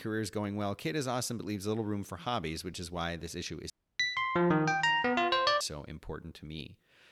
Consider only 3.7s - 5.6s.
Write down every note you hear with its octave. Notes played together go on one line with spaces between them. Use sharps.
B6
C6
F3
D#3
G5
A#5
B3
F4
C5
D5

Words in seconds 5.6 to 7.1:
so important to me.